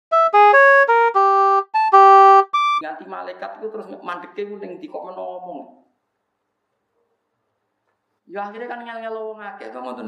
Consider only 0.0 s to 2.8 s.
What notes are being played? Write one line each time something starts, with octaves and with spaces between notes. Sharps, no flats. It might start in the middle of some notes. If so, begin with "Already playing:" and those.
E5
G#4
C#5
A#4
G4
A5
G4
D6